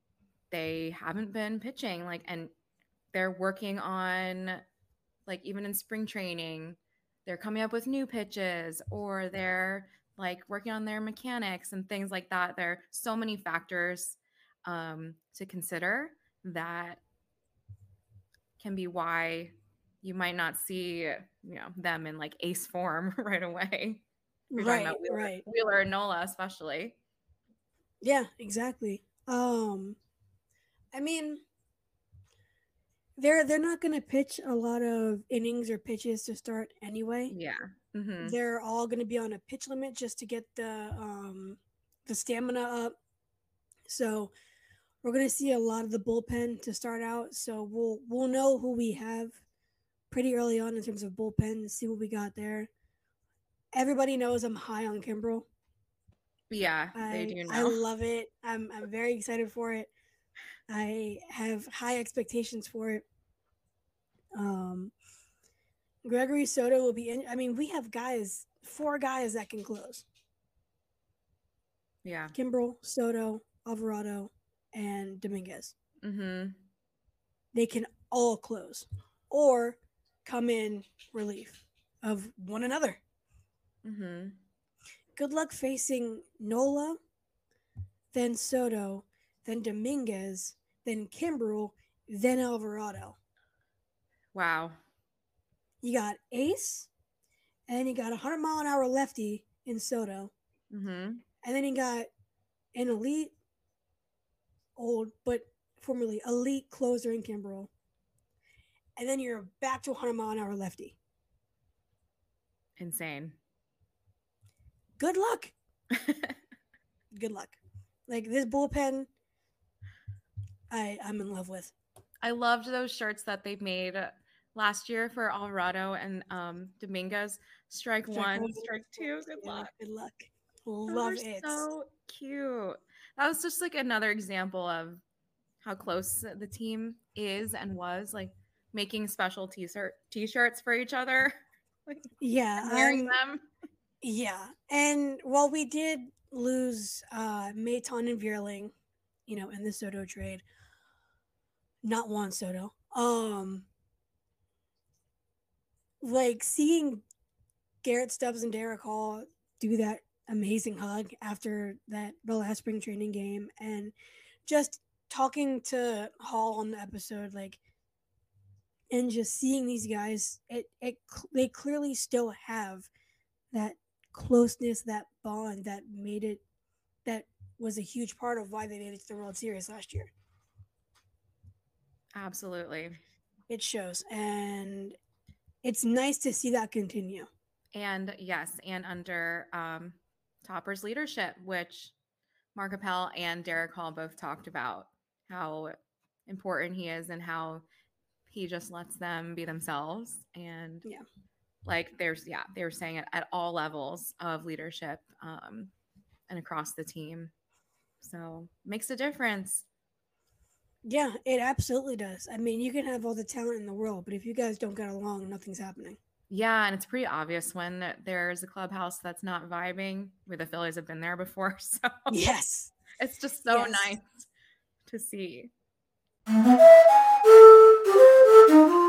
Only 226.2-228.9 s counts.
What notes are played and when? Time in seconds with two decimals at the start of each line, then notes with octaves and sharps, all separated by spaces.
226.28 A3
226.43 B3
226.58 E5
226.89 G#5
227.24 A4
227.86 G4
227.97 C5
228.24 A4
228.48 D#4
228.66 F4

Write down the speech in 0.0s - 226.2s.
they haven't been pitching like and they're working on like even in spring training they're coming up with new pitches or they're like working on their mechanics and things like that there are so many factors um, to consider that can be why you might not see you know them in like ace form right away You're Right, Wheeler, right. Wheeler and Nola especially Yeah, exactly. Um, I mean, they're they're not going to pitch a lot of innings or pitches to start anyway. yeah hmm They're all going to be on a pitch limit just to get the um the stamina up. So we're going to see a lot of the bullpen to start out. So we'll we'll know who we have pretty early on in terms of bullpen. See what we got there. Everybody knows I'm high on Kimbrel. yeah I, they do know I love it. I'm I'm very excited for it. I have high expectations for it. Um, Gregory Soto will be in. I mean, we have guys, four guys that can close: yeah Kimbrel, Soto, Alvarado, and Dominguez. hmm They can all close, or come in relief of one another. hmm Good luck facing Nola, then Soto, then Dominguez, then Kimbrel, then Alvarado. Wow You got Ace, and you got a 100 mile an hour lefty in Soto, hmm and then you got an elite, old, but formerly elite closer in Kimbrel. And then you're back to a 100 mile an hour lefty. insane Good luck. Good luck. Like this bullpen, I, I'm in love with. I loved those shirts that they made last year for Alvarado and um, Dominguez. Strike, Strike one, one, strike two. Good luck. Good luck. Love it. So cute. That was just like another example of how close the team is and was like making special t-shirt t-shirts for each other, yeah. wearing I'm- them. Yeah, and while we did lose uh Maton and Vierling, you know, in the Soto trade, not Juan Soto. Um, like seeing Garrett Stubbs and Darick Hall do that amazing hug after that the last spring training game, and just talking to Hall on the episode, like, and just seeing these guys, it it they clearly still have that closeness, that bond that made it that was a huge part of why they made it to the World Series last year. Absolutely. It shows, and it's nice to see that continue. And yes, and under um, Topper's leadership, which Mark Appel and Darick Hall both talked about how important he is and how he just lets them be themselves. And Yeah. like there's, yeah, they were saying it at all levels of leadership um, and across the team. So makes a difference. Yeah, it absolutely does. I mean, you can have all the talent in the world, but if you guys don't get along, nothing's happening. Yeah, and it's pretty obvious when there's a clubhouse that's not vibing. Where the Phillies have been there before, so Yes. it's just so Yes. nice to see.